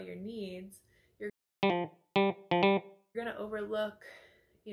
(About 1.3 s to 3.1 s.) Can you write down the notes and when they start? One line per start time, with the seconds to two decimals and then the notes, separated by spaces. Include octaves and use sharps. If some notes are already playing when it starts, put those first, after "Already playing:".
1.63 G3
1.70 F3
2.16 G3
2.51 F3
2.63 G3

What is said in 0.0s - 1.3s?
your needs, you're